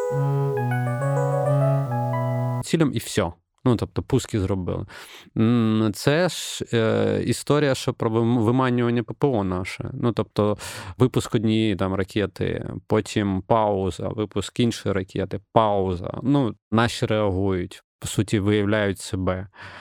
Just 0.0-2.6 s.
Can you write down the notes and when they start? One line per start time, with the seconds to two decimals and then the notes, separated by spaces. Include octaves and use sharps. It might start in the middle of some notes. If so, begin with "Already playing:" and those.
Already playing: G#4 B4
0.12 C#3
0.57 B2 G#5
0.71 F#5
0.87 D5
1.01 C#3 C#5
1.16 B4
1.32 C#5
1.46 C#3 D5
1.61 E5
1.91 B2 G#5
2.13 B5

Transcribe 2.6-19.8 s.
цілям і все. Ну, тобто, пуски зробили. Це ж е, історія, що про виманювання ППО наше. Ну, тобто, випуск однієї там ракети, потім пауза, випуск іншої ракети, пауза. Ну, наші реагують, по суті, виявляють себе.